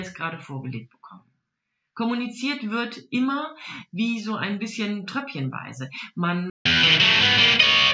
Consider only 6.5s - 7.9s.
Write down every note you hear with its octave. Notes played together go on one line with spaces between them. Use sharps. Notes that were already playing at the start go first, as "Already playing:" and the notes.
E2
D#3 E3
F#3 A3
G#2 B3
G3 A#3
C#5 D#5